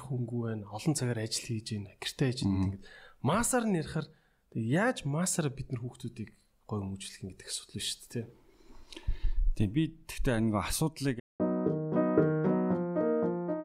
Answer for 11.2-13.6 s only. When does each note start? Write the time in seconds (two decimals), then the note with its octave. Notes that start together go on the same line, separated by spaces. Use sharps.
11.40 F#3 B3 D#4
11.66 D#3
11.92 F#3 B3 D#4
12.17 D#3
12.44 F#3 B3 D#4
12.70 F3
12.96 A#3 D#4
13.22 F3
13.48 D#4